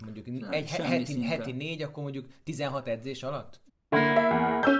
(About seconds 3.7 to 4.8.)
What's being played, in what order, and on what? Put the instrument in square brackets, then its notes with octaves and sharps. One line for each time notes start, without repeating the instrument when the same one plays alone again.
[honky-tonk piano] D3 [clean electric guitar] A#3 E4
[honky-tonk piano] E5
E2
C#4 E6 G6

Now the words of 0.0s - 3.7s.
Mondjuk egy semmi heti, heti négy, akkor mondjuk 16 edzés alatt?